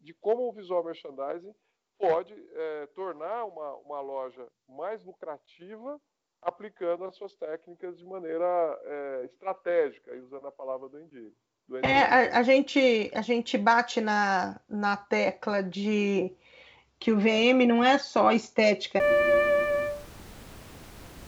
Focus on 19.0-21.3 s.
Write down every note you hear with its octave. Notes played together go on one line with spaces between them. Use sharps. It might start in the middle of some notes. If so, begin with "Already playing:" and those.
Already playing: D5